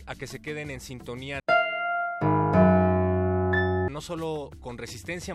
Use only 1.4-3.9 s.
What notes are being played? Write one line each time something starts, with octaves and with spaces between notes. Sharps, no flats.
F5
G#1
F#2
A6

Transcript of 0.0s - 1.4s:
a que se queden en sintonía,